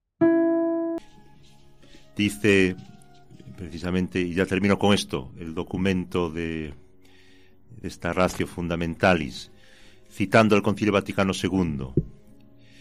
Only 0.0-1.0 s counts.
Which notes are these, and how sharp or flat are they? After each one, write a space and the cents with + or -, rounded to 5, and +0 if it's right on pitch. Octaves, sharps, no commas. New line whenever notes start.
E4 +15